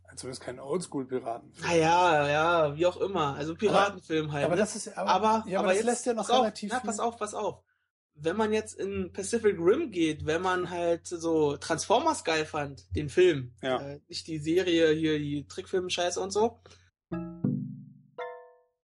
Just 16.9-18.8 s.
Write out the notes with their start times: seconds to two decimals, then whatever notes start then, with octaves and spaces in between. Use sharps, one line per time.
17.11 B1 F3 E4 D#5 G#5 E6
17.44 B2 D3 F3 G3 G#3 B3
18.18 B4 E5 F5 A#5 C6 A6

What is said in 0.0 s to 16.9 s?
Zumindest kein Oldschool-Piraten. Naja, ja, wie auch immer. Also Piratenfilm halt. Aber ne? das ist, aber, aber, ja, aber, aber das jetzt, lässt ja noch pass auf, relativ na, pass auf, pass auf. Wenn man jetzt in Pacific Rim geht, wenn man halt so Transformers geil fand, den Film, Ja. äh, nicht die Serie hier, die Trickfilm-Scheiße und so,